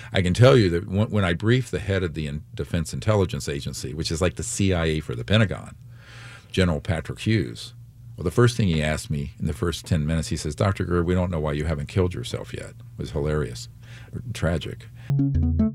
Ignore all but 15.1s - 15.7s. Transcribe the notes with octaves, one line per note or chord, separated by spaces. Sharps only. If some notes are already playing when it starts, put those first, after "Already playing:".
Already playing: C#3
C#4
E2
B3
A3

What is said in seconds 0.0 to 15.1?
I can tell you that when, when I briefed the head of the In- Defense Intelligence Agency, which is like the CIA for the Pentagon, General Patrick Hughes, well, the first thing he asked me in the first 10 minutes, he says, Dr. Greer, we don't know why you haven't killed yourself yet. It was hilarious, tragic.